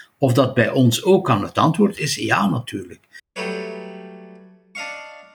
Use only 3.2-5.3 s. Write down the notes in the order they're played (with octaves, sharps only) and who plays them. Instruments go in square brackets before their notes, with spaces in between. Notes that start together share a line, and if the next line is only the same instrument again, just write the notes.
[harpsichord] F#3 G3 A3 G4 B4 C#5
D4 D#5 F5 C#6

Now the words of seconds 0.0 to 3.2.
of dat bij ons ook kan. Het antwoord is ja, natuurlijk.